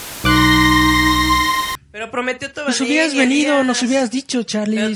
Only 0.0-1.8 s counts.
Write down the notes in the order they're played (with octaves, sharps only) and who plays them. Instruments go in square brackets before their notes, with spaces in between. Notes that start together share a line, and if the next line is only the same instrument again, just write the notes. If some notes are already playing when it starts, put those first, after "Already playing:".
[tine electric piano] B1 D6 F#6 [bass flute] D#4 [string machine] C6 A#6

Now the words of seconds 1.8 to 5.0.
Pero prometió Tobalí. Nos hubieras y venido, Elías. nos hubieras dicho, Charlie.